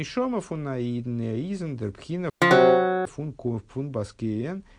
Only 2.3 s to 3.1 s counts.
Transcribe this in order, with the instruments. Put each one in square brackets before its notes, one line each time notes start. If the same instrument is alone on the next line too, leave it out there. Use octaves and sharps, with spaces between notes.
[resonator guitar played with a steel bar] F3
[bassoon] C3 [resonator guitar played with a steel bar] F#3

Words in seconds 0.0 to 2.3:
Шома фун Пхина